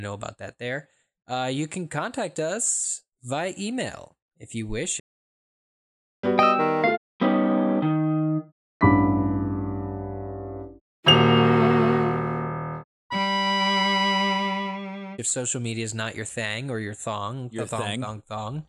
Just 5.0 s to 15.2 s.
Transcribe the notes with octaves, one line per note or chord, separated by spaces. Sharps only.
G3 B3 F#4
D#5 G5 E6
D#3
A3 F4 F5
G3 B3 C#4 D#4 G4
D#3
A1 G2 B5 D6 B6
D#1 A#3 F#4 F7
G3 B5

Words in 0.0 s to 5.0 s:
know about that there. Uh, you can contact us via email if you wish.